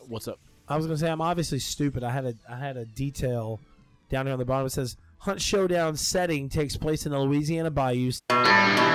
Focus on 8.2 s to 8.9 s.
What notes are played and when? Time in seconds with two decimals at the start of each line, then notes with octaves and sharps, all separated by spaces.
8.30 B2
8.45 A2 G3
8.67 D3
8.77 B2 E3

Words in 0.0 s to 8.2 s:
what's up? I was gonna say I'm obviously stupid. I had a I had a detail down here on the bottom. It says Hunt Showdown setting takes place in the Louisiana bayous.